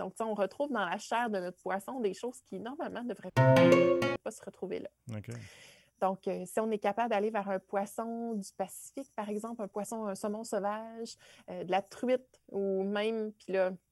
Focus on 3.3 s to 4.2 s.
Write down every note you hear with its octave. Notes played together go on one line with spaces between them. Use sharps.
C3
F3
C#5
C#4